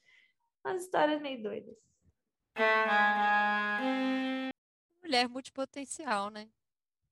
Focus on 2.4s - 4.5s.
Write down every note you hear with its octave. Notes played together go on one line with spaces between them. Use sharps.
A3
G#3
G#3
C4